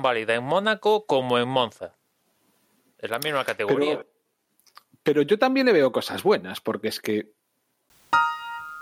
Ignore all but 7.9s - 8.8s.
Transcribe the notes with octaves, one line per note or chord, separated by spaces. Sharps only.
A#5 D#6 F6